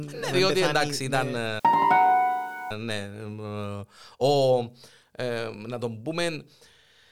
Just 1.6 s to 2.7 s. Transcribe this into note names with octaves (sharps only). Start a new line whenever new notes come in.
A#5
C6
B5
F#5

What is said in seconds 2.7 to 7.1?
ε, ναι, ε, ο, ε, να τον πούμε,